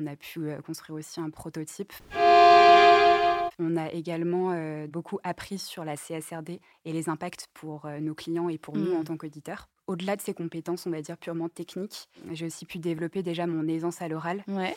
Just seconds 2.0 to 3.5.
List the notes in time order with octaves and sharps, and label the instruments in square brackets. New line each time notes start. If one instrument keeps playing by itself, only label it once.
[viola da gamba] F4 G4 G#4